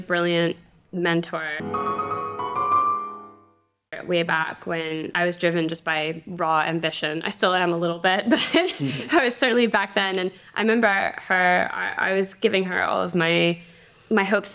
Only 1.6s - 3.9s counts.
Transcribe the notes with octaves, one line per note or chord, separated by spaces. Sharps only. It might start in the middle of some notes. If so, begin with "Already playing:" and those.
Already playing: G2 E3 G#3 B3
C#6 D#6
C#6 D#6
C#6 D#6
C#6 D#6
B5 C#6
C6 D6
C6 D6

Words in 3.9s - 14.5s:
way back when I was driven just by raw ambition. I still am a little bit, but mm-hmm. I was certainly back then. And I remember her, I, I was giving her all of my my hopes